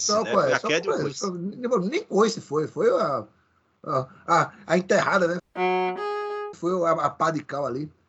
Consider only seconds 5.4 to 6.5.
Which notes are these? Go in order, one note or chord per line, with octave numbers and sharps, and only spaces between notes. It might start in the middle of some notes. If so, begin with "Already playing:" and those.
F#3
G#4